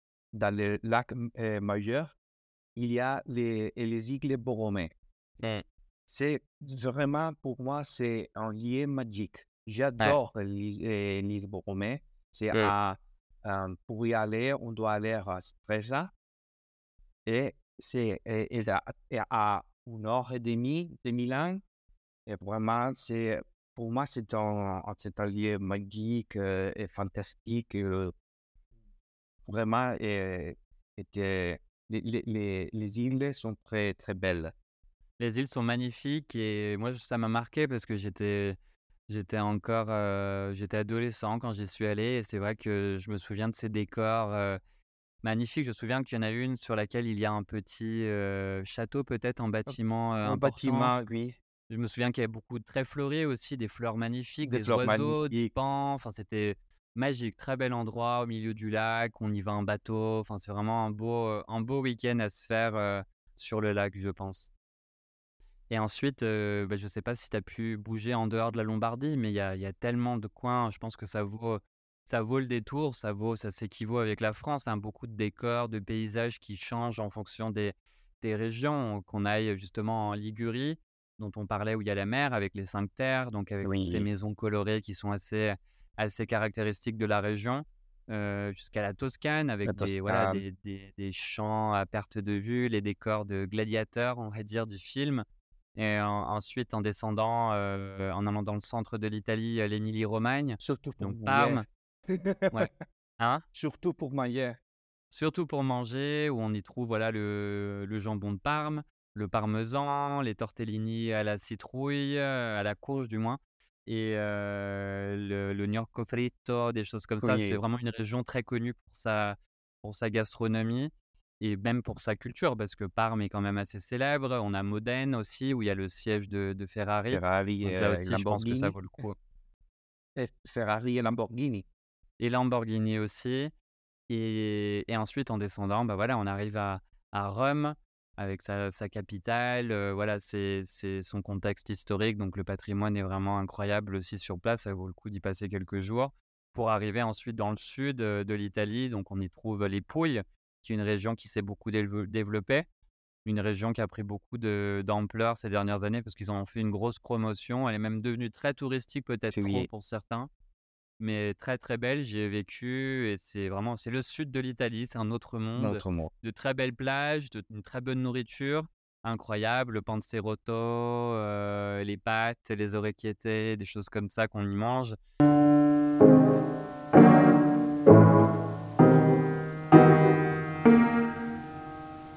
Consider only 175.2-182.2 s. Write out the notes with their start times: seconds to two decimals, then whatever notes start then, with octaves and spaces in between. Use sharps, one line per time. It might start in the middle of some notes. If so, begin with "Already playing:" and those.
Already playing: D3
176.00 C3 D#3 G#3 C4
176.93 D3 D#3 F#3 A#3
177.86 A2 E3 G#3 C#4
178.79 B2 D#3 G3 C4 D#4
179.72 D#3 G3 B3 D#4 F#4
180.65 A#3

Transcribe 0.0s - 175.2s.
dans le lac euh, majeur, il y a les, les îles Borromée. C'est vraiment, pour moi, c'est un lien magique. J'adore euh, l'île Borromée. C'est Mm. à, euh, pour y aller, on doit aller à Stresa. Et c'est à, à une heure et demie de Milan. Et vraiment, c'est, pour moi, c'est un, c'est un lieu magique euh, et fantastique. euh, vraiment, et, et, les, les, les, les îles sont très, très belles. Les îles sont magnifiques et moi ça m'a marqué parce que j'étais j'étais encore euh, j'étais adolescent quand j'y suis allé et c'est vrai que je me souviens de ces décors euh, magnifiques. Je me souviens qu'il y en a une sur laquelle il y a un petit euh, château peut-être en bâtiment Un bâtiment, oui. Je me souviens qu'il y avait beaucoup de très fleuri aussi, des fleurs magnifiques, Des des, fleurs oiseaux, des pans. Enfin, c'était magique, très bel endroit au milieu du lac. On y va en bateau. Enfin, c'est vraiment un beau, un beau week-end à se faire sur le lac, je pense. Et ensuite, euh, bah, je ne sais pas si tu as pu bouger en dehors de la Lombardie, mais il y a, il y a tellement de coins. Je pense que ça vaut, ça vaut le détour. Ça vaut, ça s'équivaut avec la France. hein. beaucoup de décors, de paysages qui changent en fonction des, des régions. Qu'on aille justement en Ligurie, dont on parlait, où il y a la mer, avec les cinq terres, donc avec ces maisons colorées qui sont assez, assez caractéristiques de la région, euh, jusqu'à la Toscane, avec La des, voilà, des, des champs à perte de vue, les décors de gladiateurs, on va dire, du film. Et en- ensuite, en descendant, euh, en allant dans le centre de l'Italie, euh, l'Émilie-Romagne, Surtout pour donc. Parme. Ouais. Hein? Surtout pour manger. Surtout pour manger, où on y trouve voilà, le, le jambon de Parme, le parmesan, les tortellini à la citrouille, euh, à la courge du moins, et euh, le, le gnocco fritto, des choses comme ça. C'est vraiment une région très connue pour sa, pour sa gastronomie et même pour sa culture, parce que Parme est quand même assez célèbre. On a Modène aussi, où il y a le siège de, de Ferrari. Ferrari et là aussi, je pense que ça Lamborghini. vaut le coup. Et Ferrari et Lamborghini. et Lamborghini aussi. Et, et ensuite, en descendant, bah voilà, on arrive à, à Rome, avec sa, capitale. Euh, voilà, c'est son contexte historique. Donc le patrimoine est vraiment incroyable aussi sur place. Ça vaut le coup d'y passer quelques jours pour arriver ensuite dans le sud euh, de l'Italie. Donc on y trouve les Pouilles, qui est une région qui s'est beaucoup développée. Une région qui a pris beaucoup d'ampleur ces dernières années parce qu'ils ont fait une grosse promotion. Elle est même devenue très touristique, peut-être trop pour certains mais très très belle. J'y ai vécu et c'est vraiment c'est le sud de l'Italie, c'est un autre monde, de très belles plages, de une très bonne nourriture, incroyable, le panzerotto, euh, les pâtes, les orecchiette, des choses comme ça qu'on y mange.